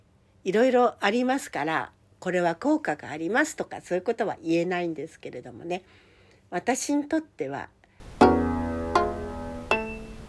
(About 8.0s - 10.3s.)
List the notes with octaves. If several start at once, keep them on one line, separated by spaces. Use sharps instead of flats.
E2 C#4 F#4 A#4
G#3 F4
A3 E7